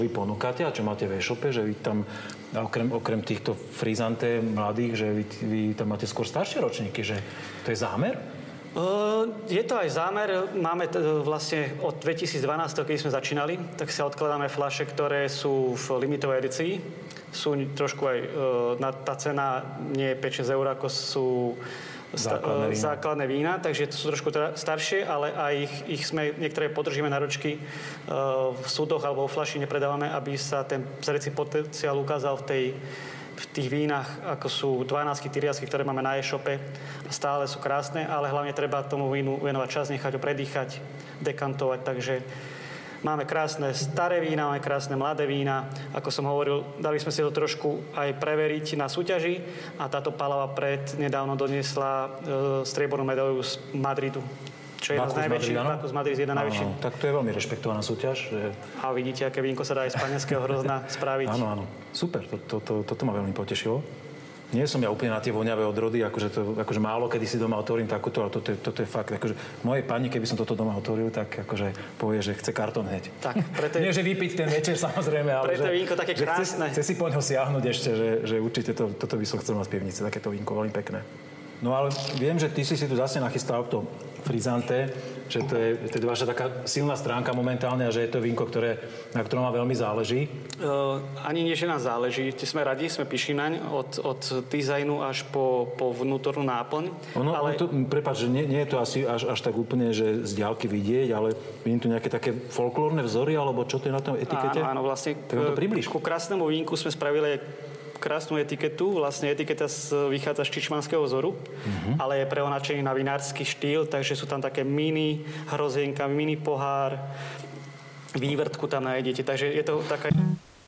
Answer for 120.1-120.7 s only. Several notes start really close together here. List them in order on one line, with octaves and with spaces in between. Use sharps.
E3 D#3 F#3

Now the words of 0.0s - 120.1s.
vy ponúkate a čo máte v e-shope, že vy tam, okrem, okrem týchto frizanté mladých, že vy, vy tam máte skôr staršie ročníky, že to je zámer? Je to aj zámer. Máme vlastne od 2012, keď sme začínali, tak sa odkladáme flaše, ktoré sú v limitovej edícii. Sú trošku aj, na, tá cena nie je 5-6 eur, ako sú základné vína. základné vína, takže to sú trošku teda staršie, ale aj ich, ich sme, niektoré podržíme na ročky v súdoch alebo vo flaši nepredávame, aby sa ten zreci potenciál ukázal v tej v tých vínach, ako sú 12 tyriasky, ktoré máme na e-shope, stále sú krásne, ale hlavne treba tomu vínu venovať čas, nechať ho predýchať, dekantovať, takže Máme krásne staré vína, máme krásne mladé vína. Ako som hovoril, dali sme si to trošku aj preveriť na súťaži a táto palava pred nedávno doniesla e, striebornú medailu z Madridu čo je jedna z najväčších. Bacchus Madrid je jedna najväčších. Tak to je veľmi rešpektovaná súťaž. Že... A vidíte, aké vínko sa dá aj z panenského hrozna spraviť. Áno, áno. Super, to, to, to, toto ma veľmi potešilo. Nie som ja úplne na tie voňavé odrody, akože, to, akože málo kedy si doma otvorím takúto, ale toto, toto je fakt, akože mojej pani, keby som toto doma otvoril, tak akože povie, že chce kartón hneď. Tak, preto. Nie, že vypiť ten večer samozrejme, ale preto že, vínko také krásne. Chce, chce, si po ňo siahnuť ešte, že, že určite to, toto by som chcel mať v pivnici, takéto vínko, veľmi pekné. No ale viem, že ty si si tu zase nachystal to frizante že to je, to je vaša taká silná stránka momentálne a že je to vínko, ktoré, na ktorom vám veľmi záleží? Uh, ani nie, že nám záleží. Sme radi, sme pišní naň od, od dizajnu až po, po vnútornú náplň. Ono, ale... to, prepáč, že nie, nie je to asi až, až tak úplne, že z diálky vidieť, ale vidím tu nejaké také folklórne vzory, alebo čo to je na tom etikete? Áno, áno vlastne. Tak to približ. Ku krásnemu vínku sme spravili krásnu etiketu. Vlastne etiketa z, vychádza z čičmanského vzoru, mm-hmm. ale je preonačený na vinársky štýl, takže sú tam také mini hrozienka, mini pohár, vývrtku tam nájdete. Takže je to taká